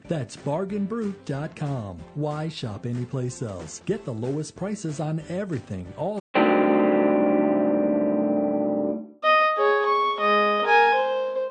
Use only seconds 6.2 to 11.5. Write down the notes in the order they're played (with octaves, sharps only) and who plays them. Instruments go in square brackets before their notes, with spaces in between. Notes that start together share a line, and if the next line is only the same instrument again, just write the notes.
[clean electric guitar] A2 D3 D#3 F#3 G3 C4
[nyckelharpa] D#5
G#4 C#5
C#6
G#3 D#5
A#4 G#5
C5